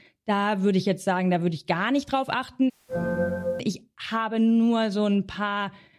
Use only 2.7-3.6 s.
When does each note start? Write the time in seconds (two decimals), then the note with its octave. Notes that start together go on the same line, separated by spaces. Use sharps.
2.90 F#1 F3 C5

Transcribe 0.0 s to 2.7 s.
Da würde ich jetzt sagen, da würde ich gar nicht drauf achten.